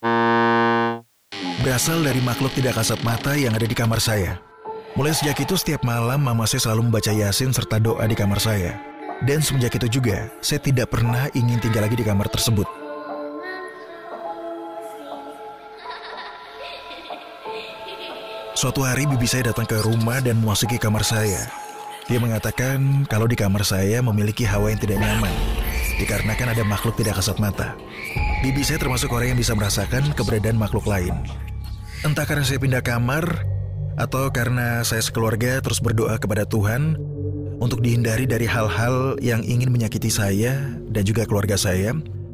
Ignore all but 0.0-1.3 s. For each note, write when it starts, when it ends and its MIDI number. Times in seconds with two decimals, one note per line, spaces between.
0.04 0.93 46